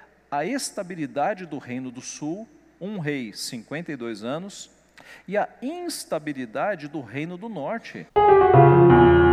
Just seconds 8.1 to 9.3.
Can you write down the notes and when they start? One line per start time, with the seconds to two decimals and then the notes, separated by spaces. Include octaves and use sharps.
8.16 G#4
8.28 G4
8.41 F#4
8.53 C#3 F4
8.72 F3
8.90 E2